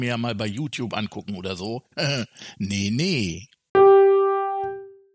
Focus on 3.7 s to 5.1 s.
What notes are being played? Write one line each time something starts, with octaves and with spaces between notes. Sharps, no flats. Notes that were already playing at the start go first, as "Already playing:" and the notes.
G4